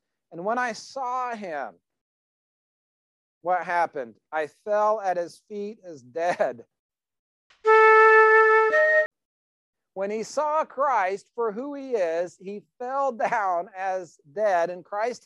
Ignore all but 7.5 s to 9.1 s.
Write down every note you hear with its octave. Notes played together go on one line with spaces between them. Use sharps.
A4
D#5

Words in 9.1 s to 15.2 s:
When he saw Christ for who he is, he fell down as dead, and Christ